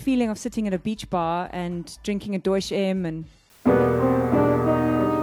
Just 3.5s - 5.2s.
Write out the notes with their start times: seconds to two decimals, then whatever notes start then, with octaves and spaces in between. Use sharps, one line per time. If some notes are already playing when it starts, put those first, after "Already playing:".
3.65 E2 B2 G3 A#3 B3
3.99 C4
4.32 E2 B2 G3 A#3 D4
4.65 D#4
4.99 D3 G3